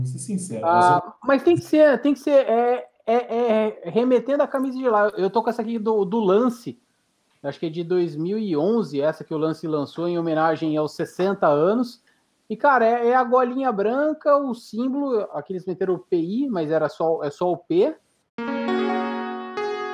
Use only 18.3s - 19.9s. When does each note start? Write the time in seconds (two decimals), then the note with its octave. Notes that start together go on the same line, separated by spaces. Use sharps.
18.38 A#3
18.48 C#4
18.68 F#4
18.79 G#4
18.89 F#4
19.57 G#4